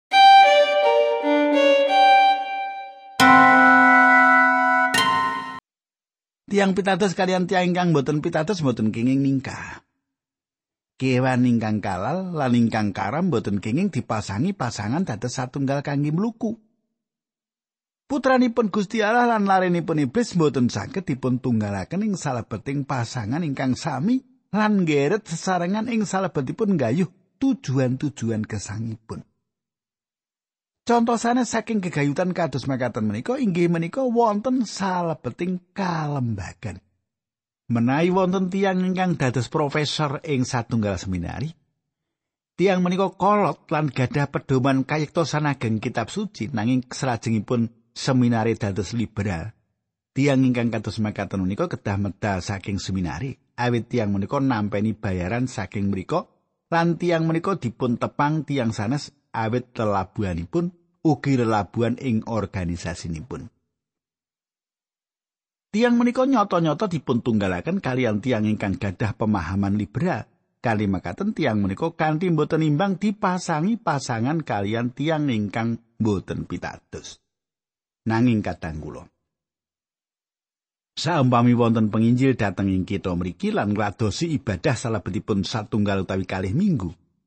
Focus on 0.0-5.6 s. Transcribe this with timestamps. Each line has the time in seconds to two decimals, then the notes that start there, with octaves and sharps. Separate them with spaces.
0.12 G5
0.45 D5
0.84 A#4
1.22 D4
1.54 C#5
1.89 G5
3.20 C4 E5 F#5 B5
4.94 A#5 C6